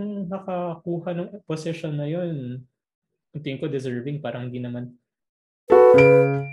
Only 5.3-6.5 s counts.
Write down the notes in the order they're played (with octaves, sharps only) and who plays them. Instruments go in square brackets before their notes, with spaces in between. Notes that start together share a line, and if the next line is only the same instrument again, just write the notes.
[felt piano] F#4 A4 [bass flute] B4
[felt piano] C#3 D7